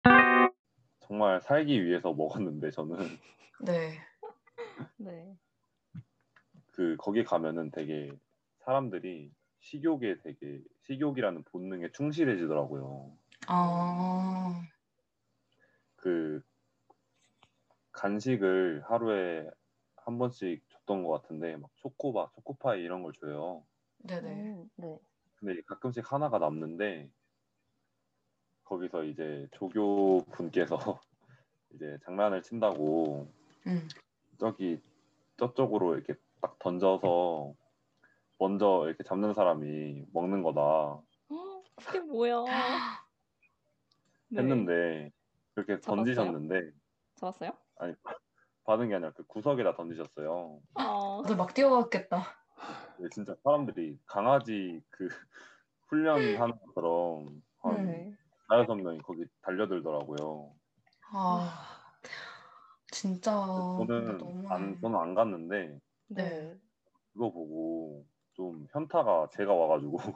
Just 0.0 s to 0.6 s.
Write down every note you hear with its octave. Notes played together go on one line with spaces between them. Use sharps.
B3 F#4 G4 C5 D#5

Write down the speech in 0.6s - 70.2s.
정말 살기 위해서 먹었는데 저는 네. 네. 그 거기 가면은 되게 사람들이 식욕에 되게 식욕이라는 본능에 충실해지더라고요. 아, 그 간식을 하루에 한 번씩 줬던 것 같은데 막 초코바, 초코파이 이런 걸 줘요. 네네. 음, 네. 근데 가끔씩 하나가 남는데 거기서 이제 조교 분께서 이제 장난을 친다고 음, 저기 저쪽으로 이렇게 딱 던져서 먼저 이렇게 잡는 사람이 먹는 거다 헉, 그게 뭐야? 네. 했는데 그렇게 잡았어요? 던지셨는데 잡았어요? 아니 받은 게 아니라 그 구석에다 던지셨어요. 아, 다들 막 뛰어갔겠다. 근데 진짜 사람들이 강아지 그 훈련하는 것처럼 한 네. 다여섯 명이 거기 달려들더라고요. 아, 진짜 저는 너무 안 저는 안 갔는데 네. 그거 보고 좀 현타가 제가 와가지고